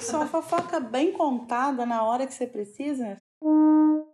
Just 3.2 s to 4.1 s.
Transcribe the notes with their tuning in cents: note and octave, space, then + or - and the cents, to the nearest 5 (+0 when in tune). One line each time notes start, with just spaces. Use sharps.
D#4 -20